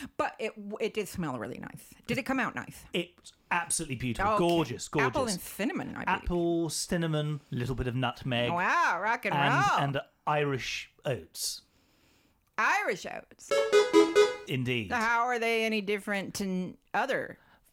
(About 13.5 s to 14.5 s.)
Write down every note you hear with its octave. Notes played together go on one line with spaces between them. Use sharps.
A4 C#5
G#4 B4
E4 G#4
G#4 B4